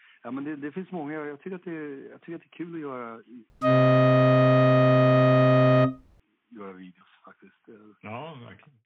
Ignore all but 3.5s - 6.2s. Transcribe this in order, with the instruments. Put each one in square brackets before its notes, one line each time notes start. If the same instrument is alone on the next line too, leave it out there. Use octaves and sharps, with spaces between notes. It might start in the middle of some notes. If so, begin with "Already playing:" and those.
[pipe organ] C3 D#5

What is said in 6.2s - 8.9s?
göra videos faktiskt. Ja, verkligen.